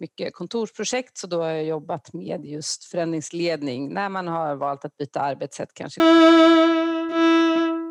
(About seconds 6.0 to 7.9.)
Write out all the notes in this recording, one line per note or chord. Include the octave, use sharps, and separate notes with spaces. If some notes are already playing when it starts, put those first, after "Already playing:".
Already playing: E4
E4